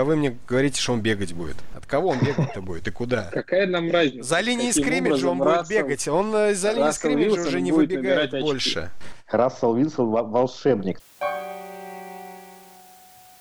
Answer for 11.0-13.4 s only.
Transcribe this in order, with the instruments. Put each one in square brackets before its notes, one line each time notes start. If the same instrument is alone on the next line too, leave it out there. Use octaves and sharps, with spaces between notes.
[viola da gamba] F#3 G4 [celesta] D5 D#6 [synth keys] F#5 [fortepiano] G5 C#6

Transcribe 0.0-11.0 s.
вы мне говорите, что он бегать будет. От кого он бегать-то будет и куда? Какая нам разница? За линией скриммиджа он будет бегать, он э, за линией скриммиджа уже не выбегает больше. Рассел Вилсон волшебник,